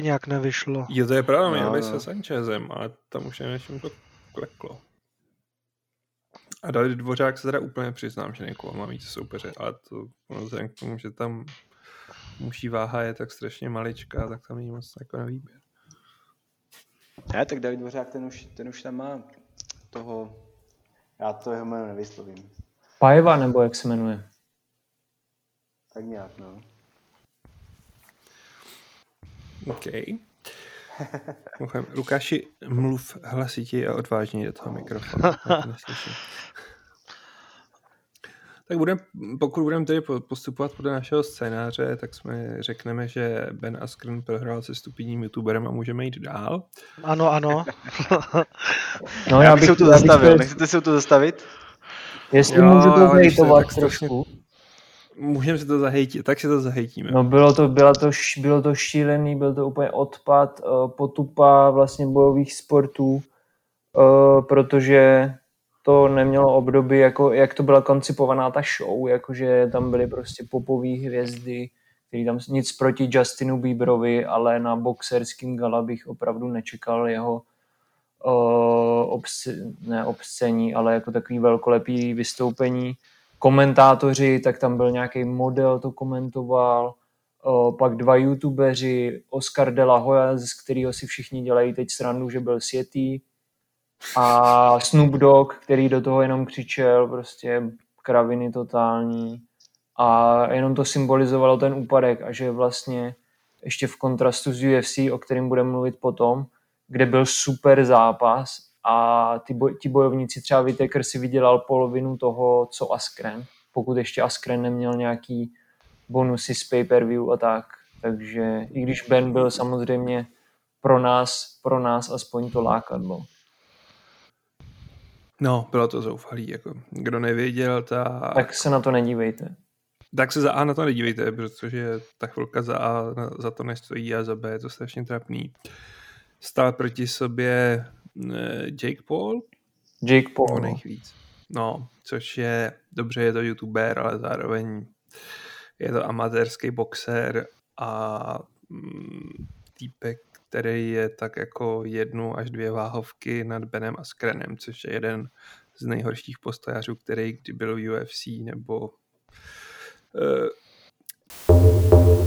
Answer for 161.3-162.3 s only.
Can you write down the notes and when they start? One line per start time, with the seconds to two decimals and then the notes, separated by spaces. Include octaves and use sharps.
161.49 F2
161.63 G2
161.92 F2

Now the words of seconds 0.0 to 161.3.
nějak nevyšlo. Jo, to je pravda, měl no, být no. se Sanchezem, ale tam už nevím, to kleklo. A David Dvořák se teda úplně přiznám, že někoho má víc soupeře, ale to vzhledem k tomu, že tam muší váha je tak strašně maličká, tak tam není moc jako na výběr. Ne, tak David Dvořák ten už, ten už tam má toho, já to jeho jméno nevyslovím. Pajeva, nebo jak se jmenuje? Tak nějak, no. OK. Lukáši, mluv hlasitě a odvážně do toho mikrofonu. tak budem, pokud budeme tedy postupovat podle našeho scénáře, tak jsme řekneme, že Ben Askren prohrál se stupidním youtuberem a můžeme jít dál. Ano, ano. no, já, já bych, se to zastavil. Nechcete si to zastavit? Jestli jo, můžu to zhejtovat trošku. Můžeme si to zahejtit, tak si to zahejtíme. No bylo to, bylo to, bylo to šílený, byl to úplně odpad, uh, potupa vlastně bojových sportů, uh, protože to nemělo období, jako, jak to byla koncipovaná ta show, jakože tam byly prostě popové hvězdy, který tam nic proti Justinu Bieberovi, ale na boxerským gala bych opravdu nečekal jeho obs, ne obscení, ale jako takový velkolepý vystoupení. Komentátoři, tak tam byl nějaký model, to komentoval, pak dva youtubeři, Oscar de la Hoya, z kterého si všichni dělají teď srandu, že byl světý, a Snoop Dogg, který do toho jenom křičel, prostě kraviny totální. A jenom to symbolizovalo ten úpadek a že vlastně ještě v kontrastu s UFC, o kterém budeme mluvit potom, kde byl super zápas a ty boj, ti bojovníci, třeba Whittaker si vydělal polovinu toho, co Askren, pokud ještě Askren neměl nějaký bonusy z pay-per-view a tak. Takže i když Ben byl samozřejmě pro nás, pro nás aspoň to lákadlo. No, bylo to zoufalý, jako kdo nevěděl, tak... Tak se na to nedívejte. Tak se za A na to nedívejte, protože ta chvilka za A za to nestojí a za B je to strašně trapný stál proti sobě eh, Jake Paul Jake Paul. No. Víc. No, což je, dobře je to youtuber, ale zároveň je to amatérský boxer a mm, týpek, který je tak jako jednu až dvě váhovky nad Benem a Skrenem, což je jeden z nejhorších postojářů, který kdy byl v UFC, nebo